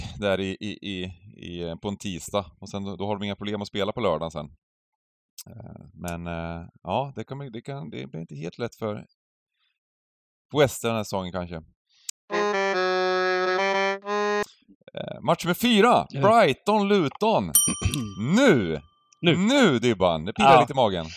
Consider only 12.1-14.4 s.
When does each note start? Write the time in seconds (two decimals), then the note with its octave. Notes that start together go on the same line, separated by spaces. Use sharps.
12.32 F3 G#3
12.53 G3
12.74 F#3
13.46 F#3
13.58 G3
13.74 G3
14.05 G#3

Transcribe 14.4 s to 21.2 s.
Eh, match nummer fyra. Brighton-Luton. Nu! Nu. Nu Dybban! Det pirrar Ja. lite i magen.